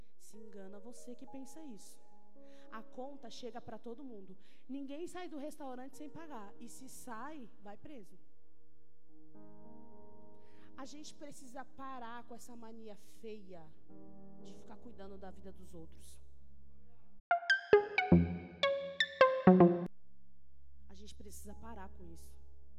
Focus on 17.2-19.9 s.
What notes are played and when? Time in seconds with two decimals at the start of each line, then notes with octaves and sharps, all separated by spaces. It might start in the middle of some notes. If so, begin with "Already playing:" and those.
17.31 F5
17.50 G6
17.73 G#4
17.98 F#5
18.12 F2
18.63 C#5
19.00 A6
19.21 C5
19.47 F#3
19.60 F3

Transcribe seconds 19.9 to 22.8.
A gente precisa parar com isso.